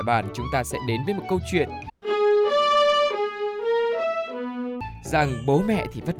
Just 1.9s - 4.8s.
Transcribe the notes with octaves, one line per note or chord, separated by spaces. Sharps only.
G#4
D5
G#4
A#4
E5
B3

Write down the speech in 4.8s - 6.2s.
rằng bố mẹ thì vất